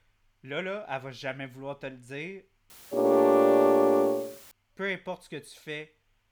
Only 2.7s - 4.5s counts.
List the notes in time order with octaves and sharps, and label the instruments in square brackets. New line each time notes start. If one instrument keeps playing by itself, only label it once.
[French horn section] A#2 A3 D4 G4 C#5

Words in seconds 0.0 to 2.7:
Là, là, elle va jamais vouloir te le dire.